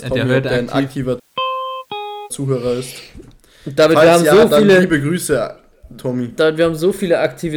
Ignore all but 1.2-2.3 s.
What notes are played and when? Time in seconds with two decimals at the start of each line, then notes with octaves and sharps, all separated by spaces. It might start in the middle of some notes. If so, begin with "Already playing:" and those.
1.38 C5
1.92 G#4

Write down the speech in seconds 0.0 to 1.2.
Ja, Tommy, der der, hört der ein aktiv. aktiver